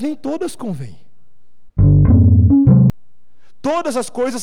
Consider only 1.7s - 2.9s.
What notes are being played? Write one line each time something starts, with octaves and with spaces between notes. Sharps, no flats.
G1 D3
F2 G#2 A#3 C4
C#4
C3 F#3 G#3